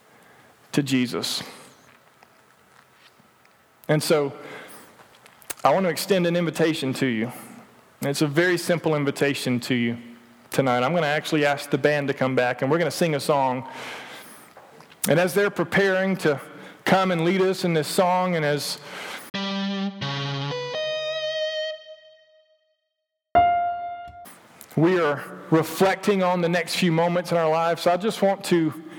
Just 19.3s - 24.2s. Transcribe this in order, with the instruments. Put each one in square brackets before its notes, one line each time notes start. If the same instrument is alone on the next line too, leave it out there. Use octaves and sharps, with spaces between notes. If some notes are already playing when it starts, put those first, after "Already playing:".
[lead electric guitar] G3
C#3
B4
D#5
[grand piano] F5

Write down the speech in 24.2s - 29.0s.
we are reflecting on the next few moments in our lives, I just want to